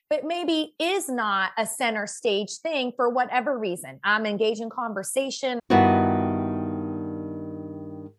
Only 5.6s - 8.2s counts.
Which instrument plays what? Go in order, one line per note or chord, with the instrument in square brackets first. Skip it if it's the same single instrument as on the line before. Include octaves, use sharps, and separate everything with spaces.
[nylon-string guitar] G2 D#3 B3 D#4 E4 F#4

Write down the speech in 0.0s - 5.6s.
but maybe is not a center stage thing for whatever reason. I'm engaged in conversation.